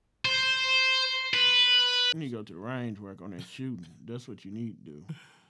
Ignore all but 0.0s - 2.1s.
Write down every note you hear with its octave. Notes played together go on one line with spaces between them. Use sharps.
C5
B4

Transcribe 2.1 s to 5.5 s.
You need to go to the range work on that shooting. That's what you need to do.